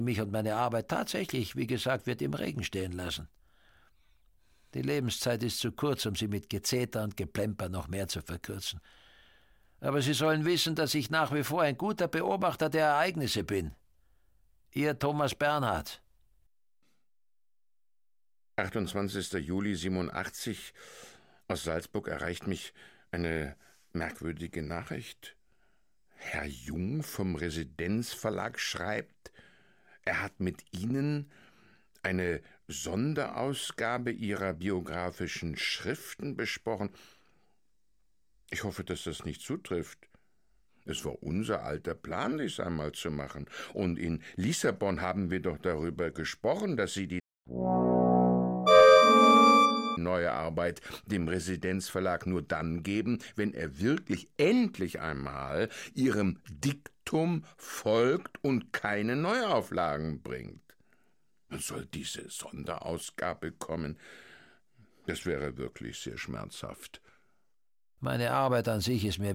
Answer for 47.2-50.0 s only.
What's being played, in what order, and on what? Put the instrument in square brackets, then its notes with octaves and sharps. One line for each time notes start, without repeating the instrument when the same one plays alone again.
[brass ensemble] B1 F#3
[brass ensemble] A4 C5 D#5 [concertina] D6
[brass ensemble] A3 A#3 C#4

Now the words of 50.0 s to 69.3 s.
neue Arbeit dem Residenzverlag nur dann geben, wenn er wirklich endlich einmal Ihrem Diktum folgt und keine Neuauflagen bringt. Soll diese Sonderausgabe kommen? Das wäre wirklich sehr schmerzhaft. Meine Arbeit an sich ist mir